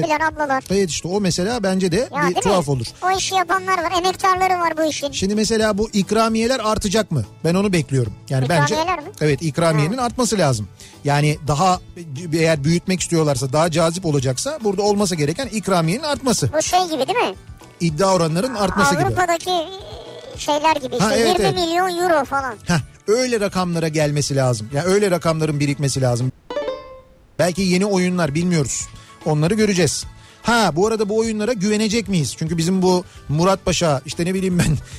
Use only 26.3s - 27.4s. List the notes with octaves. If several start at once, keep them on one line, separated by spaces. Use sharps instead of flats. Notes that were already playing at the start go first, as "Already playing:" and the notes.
B4
D5
A4
C5